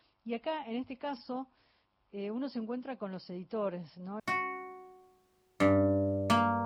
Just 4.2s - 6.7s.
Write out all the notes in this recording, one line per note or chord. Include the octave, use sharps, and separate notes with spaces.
F#4
G2
A#3